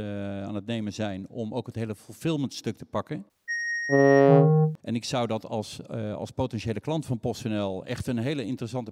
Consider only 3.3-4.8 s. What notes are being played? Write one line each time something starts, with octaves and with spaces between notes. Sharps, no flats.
A#6
C#3
D#3